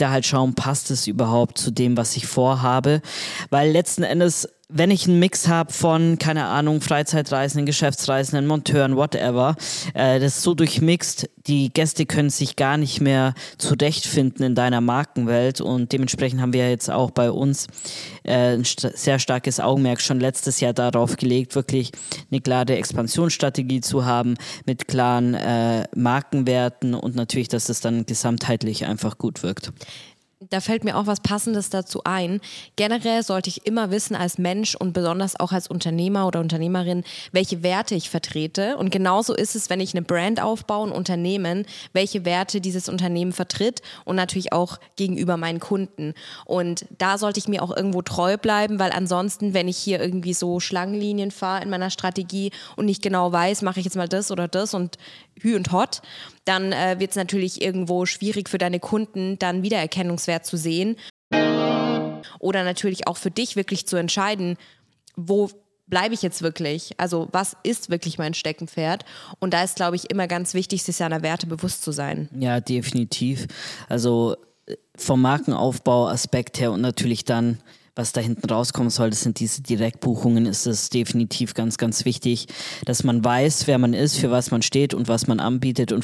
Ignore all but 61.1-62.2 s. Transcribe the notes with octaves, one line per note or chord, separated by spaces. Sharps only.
C3 D#3 A#3 D#4 G#4 D#5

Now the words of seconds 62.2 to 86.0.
oder natürlich auch für dich wirklich zu entscheiden, wo bleibe ich jetzt wirklich? Also was ist wirklich mein Steckenpferd? Und da ist, glaube ich, immer ganz wichtig, sich seiner Werte bewusst zu sein. Ja, definitiv. Also äh, vom Markenaufbau-Aspekt her und natürlich dann was da hinten rauskommen soll, das sind diese Direktbuchungen, ist es definitiv ganz, ganz wichtig, dass man weiß, wer man ist, für was man steht und was man anbietet und